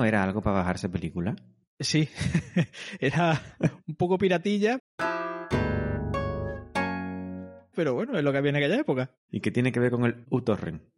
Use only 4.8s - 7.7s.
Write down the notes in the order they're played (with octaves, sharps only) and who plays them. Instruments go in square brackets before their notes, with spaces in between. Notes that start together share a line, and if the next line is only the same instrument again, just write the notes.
[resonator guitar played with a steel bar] F3 E4 G4 [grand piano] E6 F#6 G#6
[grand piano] G1 D2 G#2 [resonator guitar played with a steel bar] F#3 G3 B4
[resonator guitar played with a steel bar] C#5
[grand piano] F#2 [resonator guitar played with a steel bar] A#3 C#5 G#5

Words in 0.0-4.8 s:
era algo para bajarse película. Sí, era un poco piratilla,